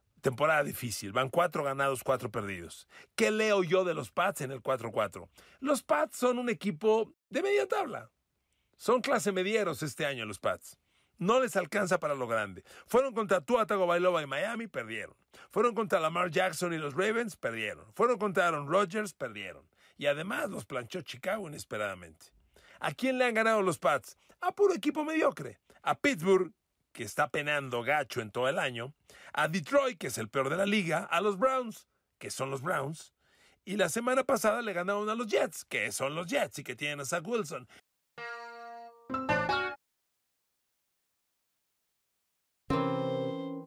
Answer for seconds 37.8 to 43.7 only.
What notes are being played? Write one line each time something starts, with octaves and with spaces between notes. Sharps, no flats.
A#3
C4 E6
A1 D4 C5 A5
F#4 G#5 F6
C3 E3 C4 C#4 A#4 C5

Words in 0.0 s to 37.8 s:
Temporada difícil. Van 4 ganados, 4 perdidos. ¿Qué leo yo de los Pats en el 4-4? Los Pats son un equipo de media tabla. Son clase medieros este año los Pats. No les alcanza para lo grande. Fueron contra Tua Tagovailoa y Miami, perdieron. Fueron contra Lamar Jackson y los Ravens, perdieron. Fueron contra Aaron Rodgers, perdieron. Y además los planchó Chicago inesperadamente. ¿A quién le han ganado los Pats? A puro equipo mediocre. A Pittsburgh, que está penando gacho en todo el año. A Detroit, que es el peor de la liga. A los Browns, que son los Browns. Y la semana pasada le ganaron a los Jets, que son los Jets y que tienen a Zach Wilson.